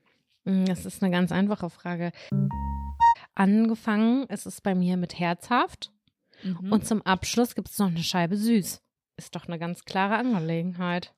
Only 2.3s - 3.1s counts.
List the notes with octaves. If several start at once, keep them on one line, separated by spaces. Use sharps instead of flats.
C#3 G3
C#2 A#5
G#1 A#5